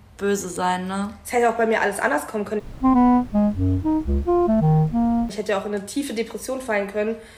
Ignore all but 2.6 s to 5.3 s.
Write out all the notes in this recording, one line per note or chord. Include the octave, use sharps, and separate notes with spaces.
C4
B3
G#3
F#2
D#4
C#2
F4
A3
D#3
A#3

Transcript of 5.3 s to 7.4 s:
Ich hätte ja auch in eine tiefe Depression fallen können